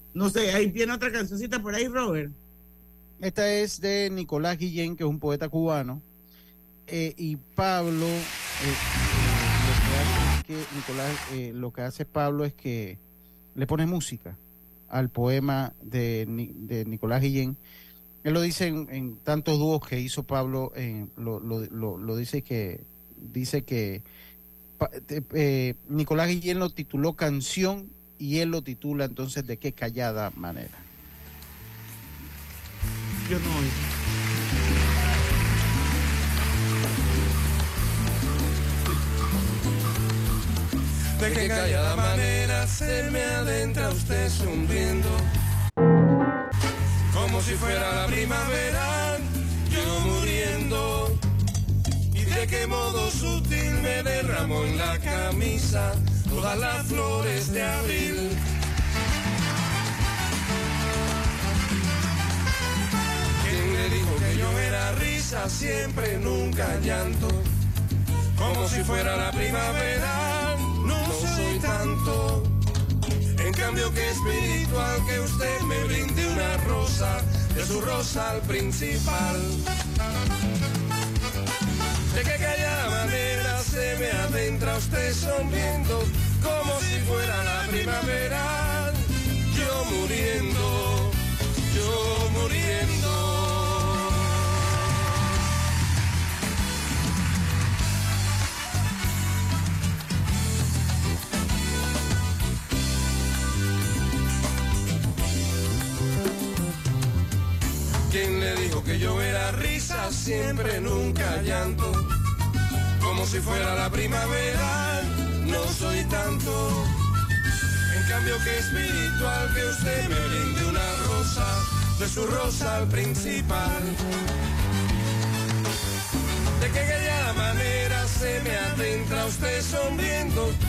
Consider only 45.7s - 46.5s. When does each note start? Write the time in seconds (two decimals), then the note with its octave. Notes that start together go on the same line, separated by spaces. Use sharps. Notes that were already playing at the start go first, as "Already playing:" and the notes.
45.77 E1 E2 C3 A#3 C4
45.99 B3 C#4
46.19 C4 D4